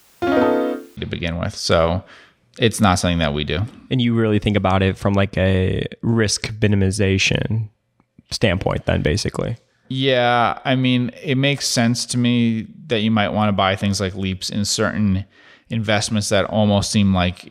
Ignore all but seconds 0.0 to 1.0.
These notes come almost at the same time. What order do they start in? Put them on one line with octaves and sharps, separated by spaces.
F4 C#4 D#4 B3 A4